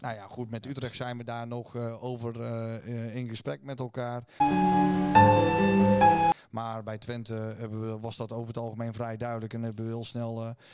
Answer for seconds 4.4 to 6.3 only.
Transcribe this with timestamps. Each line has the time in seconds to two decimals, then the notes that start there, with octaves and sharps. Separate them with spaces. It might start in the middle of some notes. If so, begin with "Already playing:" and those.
Already playing: D3 G#5
4.51 F#3
4.72 D3
4.94 D3
5.15 G#2 A5
5.36 E3
5.58 G3
5.79 G#2
6.01 E3 G#5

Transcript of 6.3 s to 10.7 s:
Maar bij Twente hebben we, was dat over het algemeen vrij duidelijk. En hebben we heel snel eh,